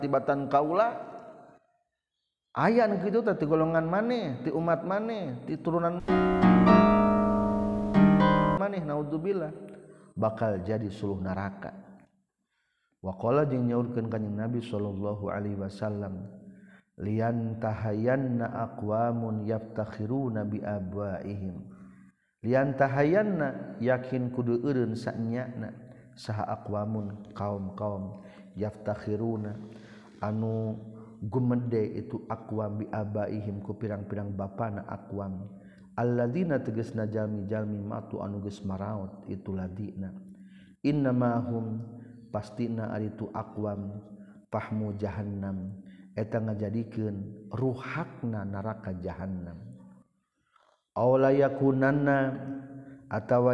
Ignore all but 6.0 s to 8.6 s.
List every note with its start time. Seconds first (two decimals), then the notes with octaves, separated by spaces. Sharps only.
6.08 F#2 D#4 F5
6.42 A#2 F#3 D4 D#4
6.66 G#2 A#4 E5 A#5 D6
7.94 D#3 G3 D4
8.20 B4 C5 C6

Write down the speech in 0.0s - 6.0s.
tibatan kaula ayan gitu tadi golongan maneh ti umat maneh ti turunan